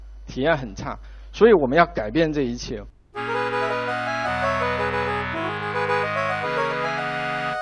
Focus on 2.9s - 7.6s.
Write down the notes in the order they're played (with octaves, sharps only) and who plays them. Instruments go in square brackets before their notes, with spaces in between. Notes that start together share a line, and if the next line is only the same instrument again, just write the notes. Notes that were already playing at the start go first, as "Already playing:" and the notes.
[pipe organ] A#2 A#3 C#4 [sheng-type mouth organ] G#4
[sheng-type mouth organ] A#4
G#4 B4
G#4 B4
E5
B4 D#5
D#5 F#5
E5 G#5
[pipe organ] E2 B2 F#3 B3 [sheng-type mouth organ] D#5 F#5
[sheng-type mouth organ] C#5 E5
B4 D#5
G#4 B4
G#4 B4
G#4
[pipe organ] G#2 D#3 G#3 [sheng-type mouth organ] E4
[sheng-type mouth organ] F#4
G#4
G#4
G#4 B4
G#4 B4
D#5
C#5 E5
D#5 F#5
[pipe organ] C#3 E3 A#3 C#4 G#4 [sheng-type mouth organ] B4 D#5
[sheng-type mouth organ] A#4 C#5
B4 D#5
E5 G#5
D#5 F#5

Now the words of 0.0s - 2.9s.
体验很差。所以我们要改变这一切。